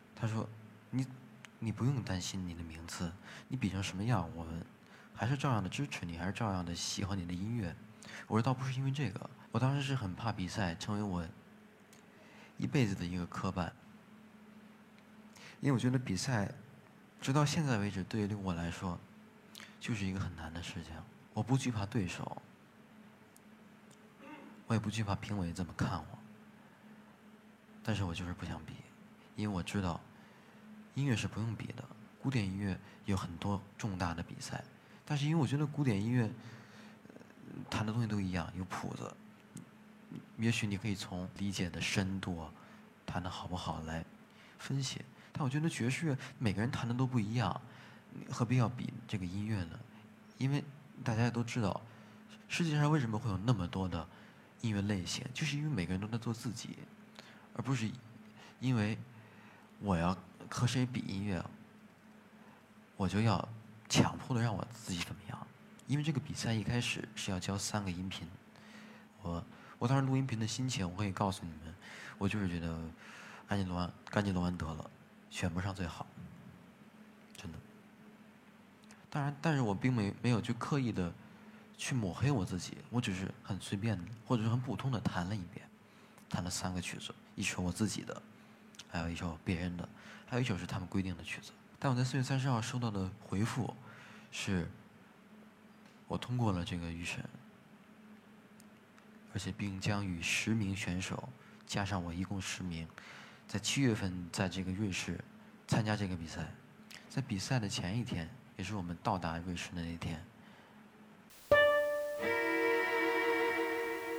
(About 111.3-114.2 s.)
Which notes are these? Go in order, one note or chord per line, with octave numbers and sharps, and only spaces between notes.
D5
E4 F#4 A#4